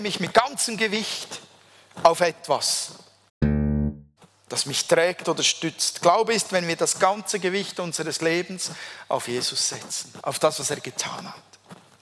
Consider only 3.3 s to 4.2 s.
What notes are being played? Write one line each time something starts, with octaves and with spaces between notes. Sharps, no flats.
D2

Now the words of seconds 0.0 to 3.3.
mich mit ganzem Gewicht auf etwas